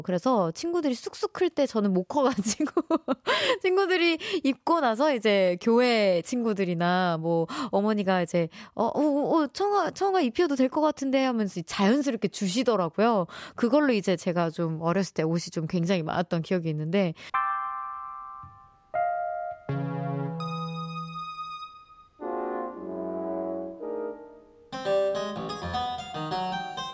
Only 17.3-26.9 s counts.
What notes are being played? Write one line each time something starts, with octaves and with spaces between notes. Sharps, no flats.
G5 C6 D6 E6 G6 A6
D#5 F5
C#3 E3
D#6
A#3 C4 D4 F4 F#4 G#4
F#2 F#3 G#3 E4
A3 D4 D#4 G#4 A#4
C4
G3
G#3
A1
G#4
F2
B3
F5
D#3
F#3
G5
C5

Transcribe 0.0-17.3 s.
그래서 친구들이 쑥쑥 클때 저는 못 커가지고, 친구들이 입고 나서 이제 교회 친구들이나 뭐 어머니가 이제, 어, 어, 어 청아, 청아 입혀도 될것 같은데 하면서 자연스럽게 주시더라고요. 그걸로 이제 제가 좀 어렸을 때 옷이 좀 굉장히 많았던 기억이 있는데,